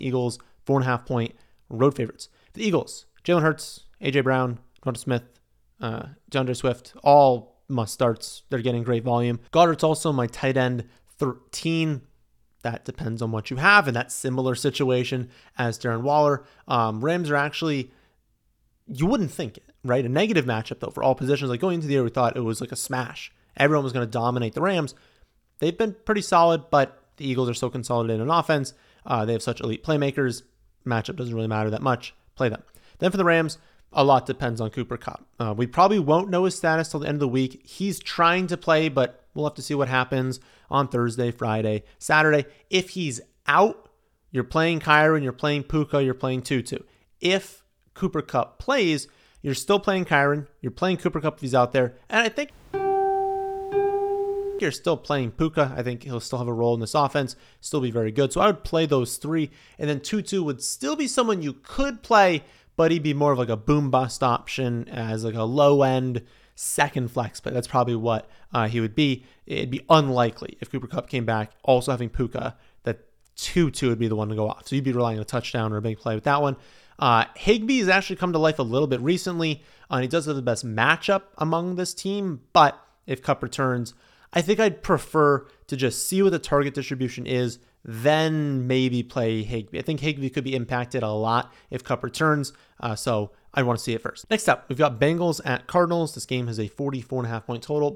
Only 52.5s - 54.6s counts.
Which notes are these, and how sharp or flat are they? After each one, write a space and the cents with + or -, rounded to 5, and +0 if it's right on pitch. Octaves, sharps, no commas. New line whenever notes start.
G4 -15
G4 +35